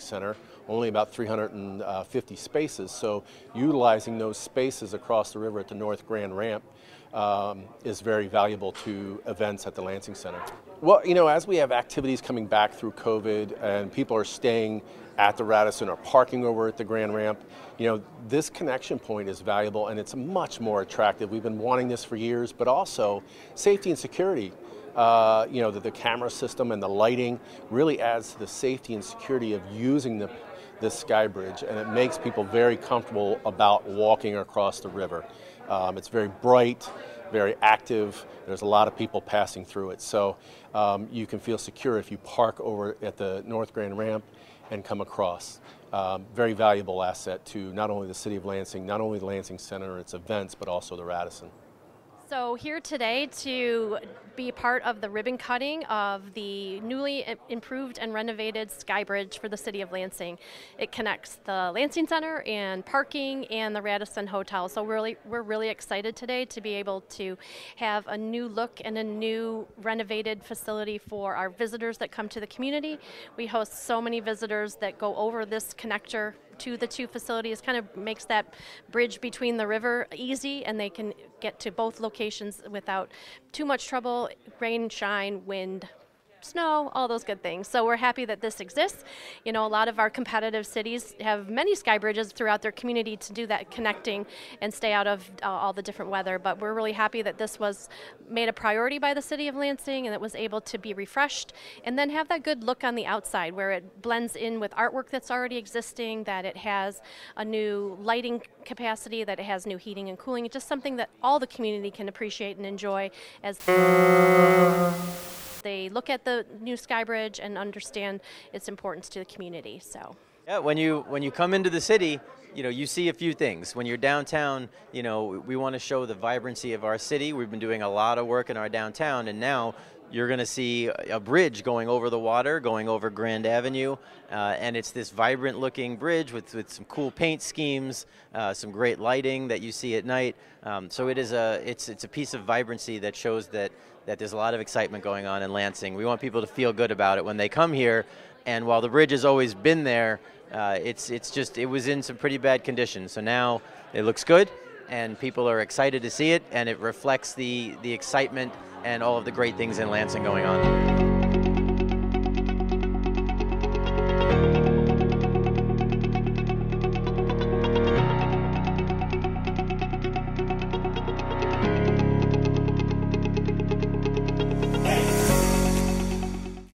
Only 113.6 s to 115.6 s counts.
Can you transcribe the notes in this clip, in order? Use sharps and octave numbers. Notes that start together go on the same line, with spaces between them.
F3 F#3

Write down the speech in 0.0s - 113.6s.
Center, only about 350 spaces. So utilizing those spaces across the river at the North Grand Ramp um, is very valuable to events at the Lansing Center. Well, you know, as we have activities coming back through COVID and people are staying at the Radisson or parking over at the Grand Ramp, you know, this connection point is valuable and it's much more attractive. We've been wanting this for years, but also safety and security. Uh, you know, the, the camera system and the lighting really adds to the safety and security of using the, this sky bridge, and it makes people very comfortable about walking across the river. Um, it's very bright, very active. There's a lot of people passing through it. So um, you can feel secure if you park over at the North Grand Ramp and come across. Um, very valuable asset to not only the city of Lansing, not only the Lansing Center, its events, but also the Radisson. So here today to be part of the ribbon cutting of the newly improved and renovated Sky Bridge for the city of Lansing. It connects the Lansing Center and parking and the Radisson Hotel. So we're really, we're really excited today to be able to have a new look and a new renovated facility for our visitors that come to the community. We host so many visitors that go over this connector to the two facilities kind of makes that bridge between the river easy and they can get to both locations without too much trouble rain shine wind snow, all those good things. So we're happy that this exists. You know, a lot of our competitive cities have many sky bridges throughout their community to do that connecting and stay out of uh, all the different weather. But we're really happy that this was made a priority by the city of Lansing and it was able to be refreshed and then have that good look on the outside where it blends in with artwork that's already existing, that it has a new lighting capacity, that it has new heating and cooling. It's just something that all the community can appreciate and enjoy as